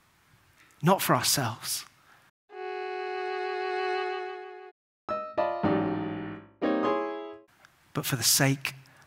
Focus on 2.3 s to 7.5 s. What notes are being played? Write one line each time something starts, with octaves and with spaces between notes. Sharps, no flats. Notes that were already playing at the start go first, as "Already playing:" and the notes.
F#4 G#4
D#5 E6
F4 D5 D#5 A5 B5
A1 G#2 F#3 D#4 G4 D5
G3 A#3 C4 D#4 G4 C#5
E4 G#4 C#5 C6 D#6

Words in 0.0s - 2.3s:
not for ourselves,